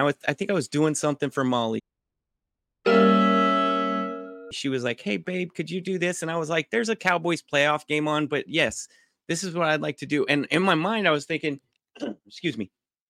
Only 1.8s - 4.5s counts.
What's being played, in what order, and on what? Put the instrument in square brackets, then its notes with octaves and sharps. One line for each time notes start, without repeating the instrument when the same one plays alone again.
[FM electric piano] G3 A#3 [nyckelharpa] C#4 E5 [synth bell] A#4 F6